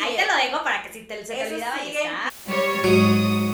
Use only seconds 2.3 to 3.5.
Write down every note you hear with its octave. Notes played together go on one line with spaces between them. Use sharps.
G3 C#5
G#2 F#3 D#6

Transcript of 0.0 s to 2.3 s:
Ahí te lo dejo para que si te, se te Eso olvidaba y sigue en está.